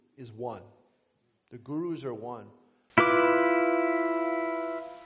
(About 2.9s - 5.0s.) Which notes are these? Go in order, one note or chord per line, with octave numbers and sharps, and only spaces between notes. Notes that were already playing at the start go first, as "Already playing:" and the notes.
E4 F4 B4 D6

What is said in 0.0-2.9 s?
is one. The gurus are one.